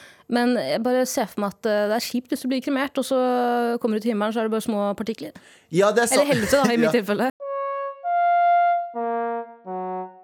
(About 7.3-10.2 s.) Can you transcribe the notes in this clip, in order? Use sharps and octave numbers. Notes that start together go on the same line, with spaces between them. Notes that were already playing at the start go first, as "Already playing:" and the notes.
C#5
F5
A#3
F#3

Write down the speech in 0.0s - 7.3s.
Men jeg bare ser for meg at eh, det er kjipt hvis du blir kremert, og så kommer du til himmelen, så er det bare små partikler. Ja, det er sant. Eller helvete, da, i mitt tilfelle.